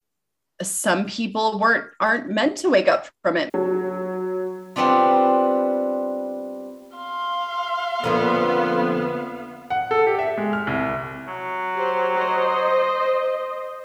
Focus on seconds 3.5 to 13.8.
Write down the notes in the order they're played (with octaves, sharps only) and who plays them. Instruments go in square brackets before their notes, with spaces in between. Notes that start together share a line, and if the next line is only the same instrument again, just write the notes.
[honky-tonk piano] F#3
[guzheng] G3 B3 C4 D4 F4
[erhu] F5 [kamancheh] C6
[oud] F2 D3 A#3 [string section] B3
[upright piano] F#5
A4
G4
E5
G#3
F6
C2
[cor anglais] F#3
[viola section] G4 C5
C5 D#5